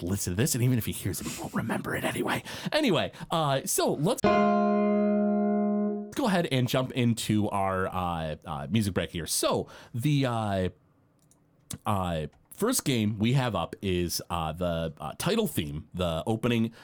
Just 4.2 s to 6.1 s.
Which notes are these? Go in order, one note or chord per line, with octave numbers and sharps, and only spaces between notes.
G#3 F4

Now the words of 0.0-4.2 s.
to listen to this, and even if he hears it, he won't remember it anyway. Anyway, uh, so let's